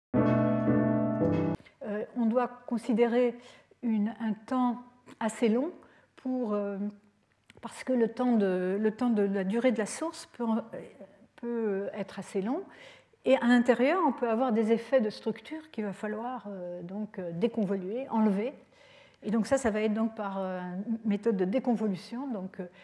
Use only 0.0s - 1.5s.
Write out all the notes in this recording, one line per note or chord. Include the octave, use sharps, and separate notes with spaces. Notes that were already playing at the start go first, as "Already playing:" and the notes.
B2 A3 D4
B2 A3 D4
G2 E3 G3 D4